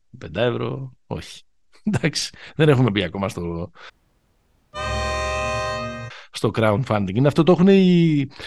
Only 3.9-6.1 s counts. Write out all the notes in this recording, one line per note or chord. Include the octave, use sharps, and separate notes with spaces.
C#2 A2 G4 C5 D#5
A#2